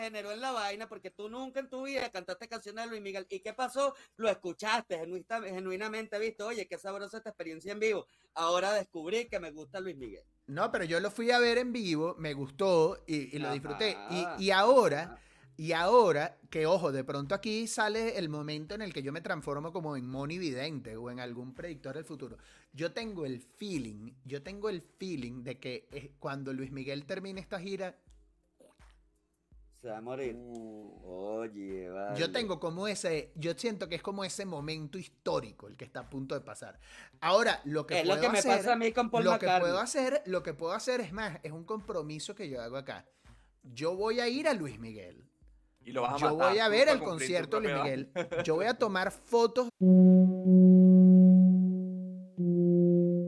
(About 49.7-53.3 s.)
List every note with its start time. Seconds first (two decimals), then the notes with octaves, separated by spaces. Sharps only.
49.82 F#3
50.46 F#3
52.39 F3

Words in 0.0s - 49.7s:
generó en la vaina, porque tú nunca en tu vida cantaste canciones de Luis Miguel. ¿Y qué pasó? Lo escuchaste genuinamente, visto, oye, qué sabrosa esta experiencia en vivo. Ahora descubrí que me gusta Luis Miguel. No, pero yo lo fui a ver en vivo, me gustó y, lo disfruté. Y, y ahora... Y ahora, que ojo, de pronto aquí sale el momento en el que yo me transformo como en Moni Vidente o en algún predictor del futuro. Yo tengo el feeling, yo tengo el feeling de que eh, cuando Luis Miguel termine esta gira... Se va a morir. Uh. oye, vale. Yo tengo como ese, yo siento que es como ese momento histórico el que está a punto de pasar. Ahora, lo que puedo lo que hacer, me pasa a mí con Paul lo que puedo hacer, lo que puedo hacer es más, es un compromiso que yo hago acá. Yo voy a ir a Luis Miguel yo voy a ver el concierto de Luis Miguel. Yo voy a tomar fotos